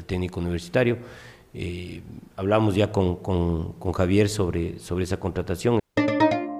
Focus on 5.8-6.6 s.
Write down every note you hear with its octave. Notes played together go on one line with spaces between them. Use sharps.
D4
D4
D#4
F4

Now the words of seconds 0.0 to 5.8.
técnico universitario. Eh, hablamos ya con, con, con Javier sobre, sobre esa contratación,